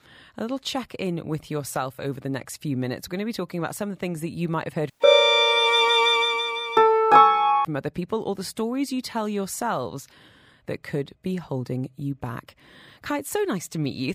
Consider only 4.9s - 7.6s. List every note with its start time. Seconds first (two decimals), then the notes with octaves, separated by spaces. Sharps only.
5.03 A#4 B4 C#5 D5 D6
6.77 A4
7.11 G#5 A5 C#6 D6 E6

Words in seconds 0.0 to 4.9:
a little check in with yourself over the next few minutes. We're going to be talking about some of the things that you might have heard